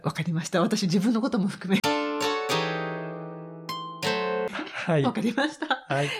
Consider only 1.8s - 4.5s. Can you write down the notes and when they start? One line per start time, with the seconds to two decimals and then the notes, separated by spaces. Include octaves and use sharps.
1.84 D4 F4 A4
2.20 F#4 A4 C#5
2.49 E3 D#4 G4 G#4 C#5
3.69 C6
4.02 F#3 A3 C5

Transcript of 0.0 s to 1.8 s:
わかりました。私自分のことも含め。